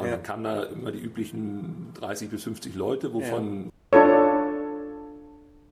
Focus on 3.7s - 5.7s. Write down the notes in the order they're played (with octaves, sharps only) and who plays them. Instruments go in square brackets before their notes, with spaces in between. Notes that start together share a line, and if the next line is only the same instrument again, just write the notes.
[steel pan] D4 F4 A4 C#5